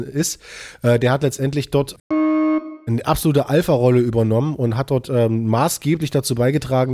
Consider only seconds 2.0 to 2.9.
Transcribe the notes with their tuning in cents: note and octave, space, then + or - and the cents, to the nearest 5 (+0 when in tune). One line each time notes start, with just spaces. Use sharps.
D#4 +0 C#6 -25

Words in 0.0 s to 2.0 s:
ist. Äh, der hat letztendlich dort